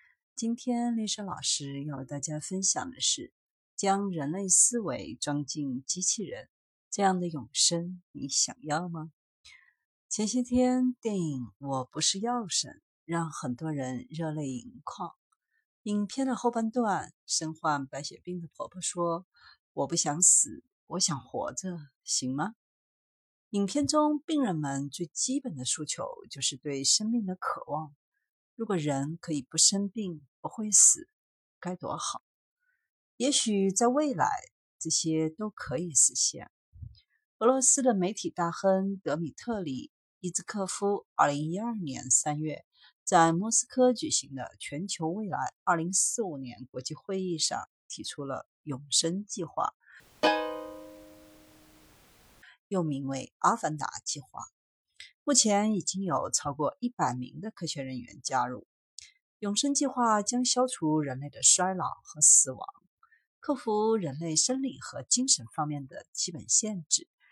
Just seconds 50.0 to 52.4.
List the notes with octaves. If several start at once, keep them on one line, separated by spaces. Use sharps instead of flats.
D#4 B4 C5 F#5 G#5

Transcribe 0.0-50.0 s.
今天丽莎老师要为大家分享的是将人类思维装进机器人这样的永生，你想要吗？前些天电影《我不是药神》让很多人热泪盈眶。影片的后半段，身患白血病的婆婆说：“我不想死，我想活着，行吗？”影片中，病人们最基本的诉求就是对生命的渴望。如果人可以不生病、不会死，该多好！也许在未来，这些都可以实现。俄罗斯的媒体大亨德米特里·伊兹科夫，二零一二年三月在莫斯科举行的全球未来二零四五年国际会议上提出了永生计划，